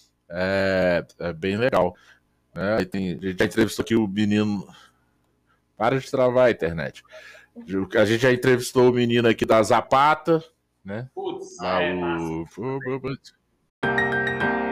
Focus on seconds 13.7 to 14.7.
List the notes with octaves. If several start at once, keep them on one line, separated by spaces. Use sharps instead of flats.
C2 C3 A#3 G6
A#6
G6
A#6
C2 C3 A#3 G6